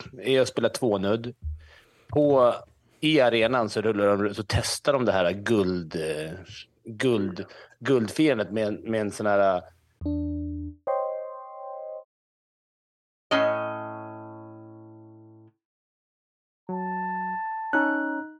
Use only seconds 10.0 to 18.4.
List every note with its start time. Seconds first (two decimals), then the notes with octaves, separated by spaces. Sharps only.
10.01 E2 D4
10.87 C5 C#5 D#5 G5 C6
13.31 A2 C#4 D#5
16.69 F#3 A5
17.73 C#4 D#4 F#6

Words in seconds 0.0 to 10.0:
Är och spelar tvånudd. På, I arenan så, rullar de, så testar de det här guld, eh, guld, guldfirandet med, med en sån här